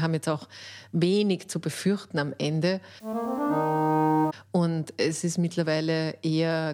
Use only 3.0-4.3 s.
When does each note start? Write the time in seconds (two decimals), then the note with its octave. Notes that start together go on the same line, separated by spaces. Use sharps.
3.00 A3
3.13 A#3
3.25 C4
3.37 D4
3.50 D#3 D#4